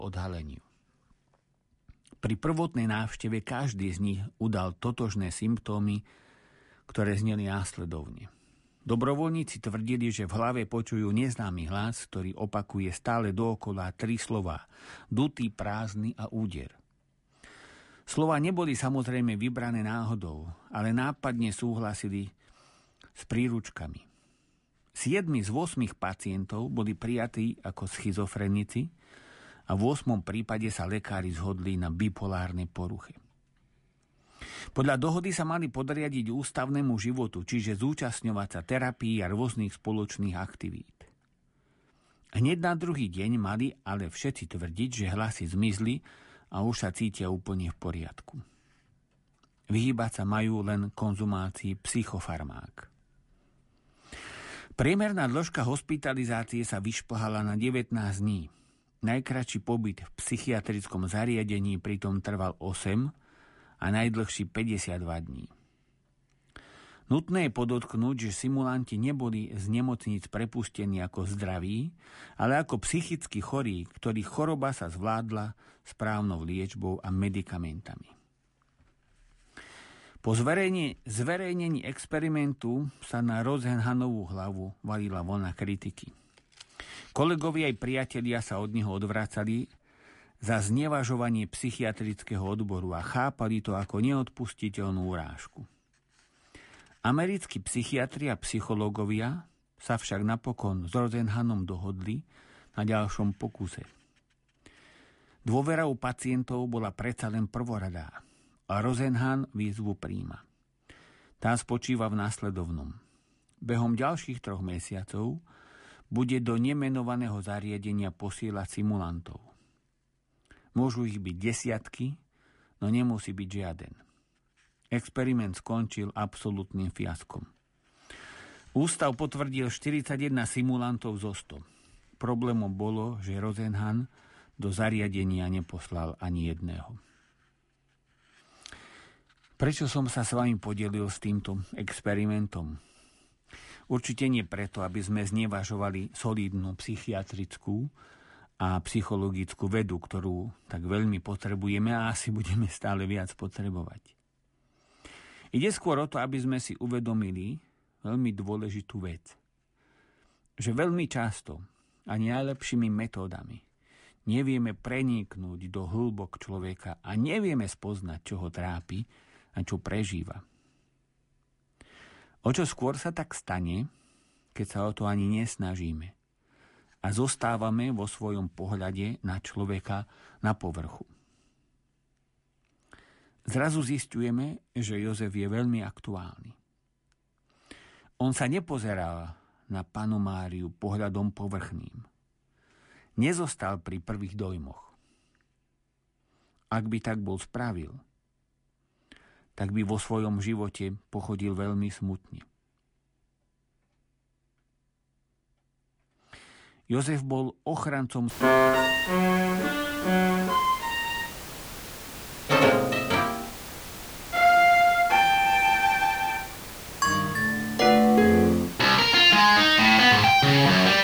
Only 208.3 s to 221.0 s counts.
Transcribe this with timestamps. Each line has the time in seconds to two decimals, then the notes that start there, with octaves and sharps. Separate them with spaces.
208.41 C3
208.75 A#5
209.08 F#3
209.60 D4
210.02 F#3
210.49 C6
210.81 A#5
212.49 C4 C#4 D#4 F4 A4 C5
212.61 A2 C3 G#3 A#3 F4
212.92 D#5 E5
213.10 A#3 E4 F4 G4
214.33 F5
215.10 G5 A5
217.02 G2 D#3 C#6 G#6
217.35 A2 D3 A6
217.79 D3 A3 F4 B4 D5 F#5
218.17 F2 G#4
218.80 C2
218.98 A#4
219.14 F4
219.33 G#3
219.57 D#4
219.79 A2
219.99 B3
220.11 G#2
220.24 G5
220.43 C#3
220.67 F#2
220.86 G3